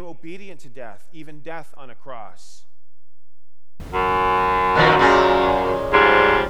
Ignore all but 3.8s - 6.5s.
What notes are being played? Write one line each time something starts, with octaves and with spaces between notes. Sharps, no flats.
F#2
A#2 D#3 F3
A#2 G#3 C#4
G#2 F3 G3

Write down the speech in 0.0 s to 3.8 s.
obedient to death, even death on a cross.